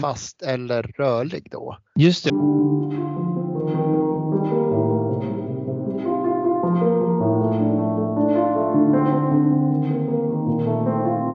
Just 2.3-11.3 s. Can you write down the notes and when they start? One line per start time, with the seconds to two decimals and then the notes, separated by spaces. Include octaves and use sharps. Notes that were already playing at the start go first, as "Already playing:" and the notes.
Already playing: D3 G3
2.40 D3
2.59 D3
2.78 F4
2.98 F4
3.16 F3
3.36 C4
3.55 D#3
3.74 D#3
3.94 D#3
4.13 D#3
4.32 G3
4.51 A#3
4.71 A2
4.90 A#3
5.09 C3
5.29 G3
5.47 C3
5.67 C3
5.86 G3
6.05 F4
6.24 F4
6.44 F4
6.63 F3
6.81 A#3
7.01 F3
7.20 A2
7.40 A3
7.59 D4
7.78 A3
7.97 A3
8.16 D4
8.35 F4
8.55 A3
8.74 D3
8.93 C4
9.12 C4
9.31 D3
9.51 C4
9.70 D#3
9.90 A#3
10.08 A#3
10.29 D#3
10.47 A#2
10.66 A3
10.86 C4
11.05 F4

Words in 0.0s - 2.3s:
är fast eller rörlig då. Just det.